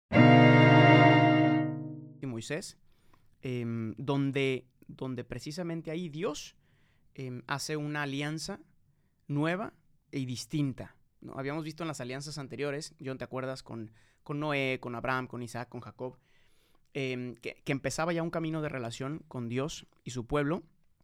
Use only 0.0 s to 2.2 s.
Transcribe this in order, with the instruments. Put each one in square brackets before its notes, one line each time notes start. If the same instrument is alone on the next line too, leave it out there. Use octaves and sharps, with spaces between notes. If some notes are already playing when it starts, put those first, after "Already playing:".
[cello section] B2 D3 D#4 F5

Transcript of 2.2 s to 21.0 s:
y Moisés, em, donde, donde precisamente ahí Dios em, hace una alianza nueva y distinta. ¿no? Habíamos visto en las alianzas anteriores, John, ¿te acuerdas? Con, con Noé, con Abraham, con Isaac, con Jacob, em, que, que empezaba ya un camino de relación con Dios y su pueblo,